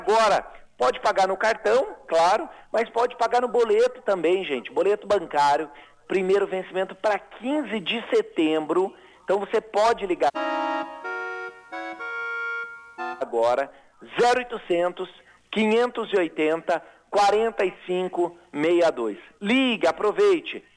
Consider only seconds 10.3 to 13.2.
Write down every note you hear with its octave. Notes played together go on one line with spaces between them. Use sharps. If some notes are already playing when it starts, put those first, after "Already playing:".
C#4 D#4 E4 D#5 A#5
F#4 A#4
E4 C#5 F#5
A#4 C#6
B3 F4 A5